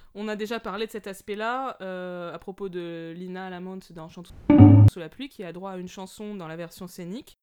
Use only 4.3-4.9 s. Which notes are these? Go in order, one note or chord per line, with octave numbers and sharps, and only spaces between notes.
D4
G#2 B3 C#4